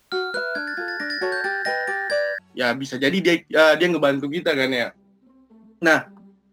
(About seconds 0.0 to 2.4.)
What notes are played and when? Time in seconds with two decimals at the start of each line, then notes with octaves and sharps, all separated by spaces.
0.12 F#4 F6
0.34 B4 E5 F#6
0.55 D4 G#6
0.67 A6
0.77 F4 A4 G#6
0.88 A6
1.00 D4 A#6
1.10 A6
1.21 F#4 A4 C#5 G#6
1.32 G6
1.44 G4 A6
1.65 B4 D#5 G5 A#6
1.88 G4 A6
2.10 B4 D5 G#6